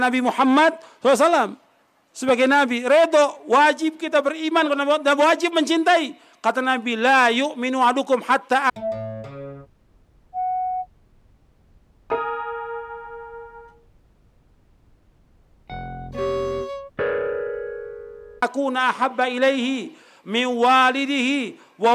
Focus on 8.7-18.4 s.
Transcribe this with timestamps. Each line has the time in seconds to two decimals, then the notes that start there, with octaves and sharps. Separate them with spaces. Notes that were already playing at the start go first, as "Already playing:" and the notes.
8.76 A3
8.92 A2
9.24 C#3
10.33 F#5
12.10 A#4 G#5 D#6
15.70 F1 F#5
16.15 B3 G4 C#5
16.99 G#4 A#4 B4 C#5 D5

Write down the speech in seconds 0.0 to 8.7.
Nabi Muhammad SAW sebagai Nabi. Redo, wajib kita beriman dan wajib mencintai. Kata Nabi, la yu'minu adukum hatta